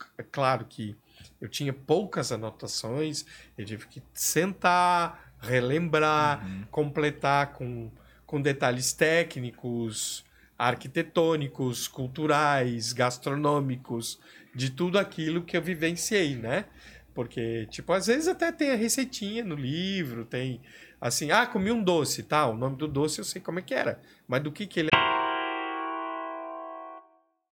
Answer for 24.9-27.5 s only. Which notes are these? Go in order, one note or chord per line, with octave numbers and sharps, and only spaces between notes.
E4 F#4 G4 A#4 C5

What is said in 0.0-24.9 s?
é claro que eu tinha poucas anotações, eu tive que sentar, relembrar, completar com, com detalhes técnicos, arquitetônicos, culturais, gastronômicos, de tudo aquilo que eu vivenciei, né? Porque, tipo, às vezes até tem a receitinha no livro, tem assim, ah, comi um doce, tá? O nome do doce eu sei como é que era, mas do que, que ele